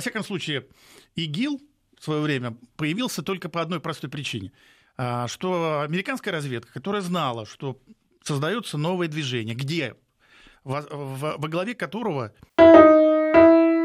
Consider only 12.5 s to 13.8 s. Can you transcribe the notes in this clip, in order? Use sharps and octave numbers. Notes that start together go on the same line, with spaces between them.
E4
D#4
E4